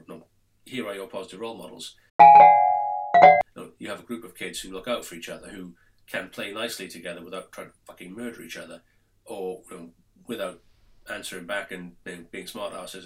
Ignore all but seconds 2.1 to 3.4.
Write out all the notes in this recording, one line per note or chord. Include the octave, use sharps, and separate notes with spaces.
F5 G#5
G#5
D5 F#5
F5
D5 F#5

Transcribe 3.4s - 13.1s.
Know, you have a group of kids who look out for each other, who can play nicely together without trying to fucking murder each other, or you know, without answering back and being, being smart asses.